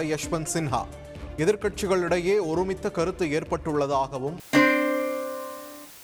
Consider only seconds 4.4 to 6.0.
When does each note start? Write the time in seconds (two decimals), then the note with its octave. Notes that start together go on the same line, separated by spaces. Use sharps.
4.53 C4 D4 C5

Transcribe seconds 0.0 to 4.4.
யஷ்வந்த் சின்ஹா. எதிர்க்கட்சிகளிடையே ஒருமித்த கருத்து ஏற்பட்டுள்ளதாகவும்